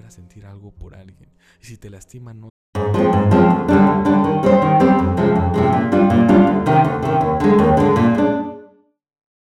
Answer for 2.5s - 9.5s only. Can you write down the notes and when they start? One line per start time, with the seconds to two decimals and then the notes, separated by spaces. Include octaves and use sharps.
2.75 G#2
2.94 F3 G#3 C4
3.13 G#2
3.31 F3 G#3 C4
3.50 D2
3.68 D3 G3 D4
3.87 D2
4.05 D3 G3 D4
4.24 D#3
4.43 G3 C4 G4 C5
4.62 D#3
4.80 G3 C4 G4 C5
4.99 F2
5.17 C3 F3 G#3
5.35 F2
5.54 C3 F3 G#3
5.73 A#2
5.92 G3 D4 F4
6.10 A#2
6.28 G3 D4 F4
6.47 D2
6.66 C3 D#3
6.85 D2
7.02 C3 D#3
7.21 D#2
7.40 D3 G#3
7.59 D#2
7.77 D3 G#3
7.96 A#2
8.15 G#3 D4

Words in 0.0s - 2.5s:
a sentir algo por alguien. Y si te lastima, no